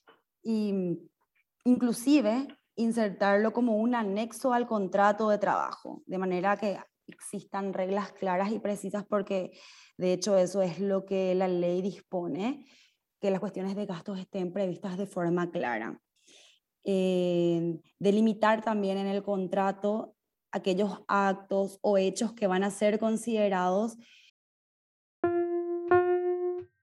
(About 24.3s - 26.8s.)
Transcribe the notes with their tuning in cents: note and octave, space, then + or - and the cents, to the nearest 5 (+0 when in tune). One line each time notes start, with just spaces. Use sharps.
F4 -15
F4 +40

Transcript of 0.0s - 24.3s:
e inclusive insertarlo como un anexo al contrato de trabajo, de manera que existan reglas claras y precisas porque de hecho eso es lo que la ley dispone, que las cuestiones de gastos estén previstas de forma clara eh, delimitar también en el contrato aquellos actos o hechos que van a ser considerados